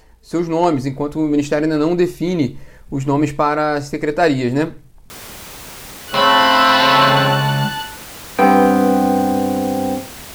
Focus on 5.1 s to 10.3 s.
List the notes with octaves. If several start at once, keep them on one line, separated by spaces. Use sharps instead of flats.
C#2 C#3 A3 C4 A5 B5 F#6
G2 B3 C4 C5 G5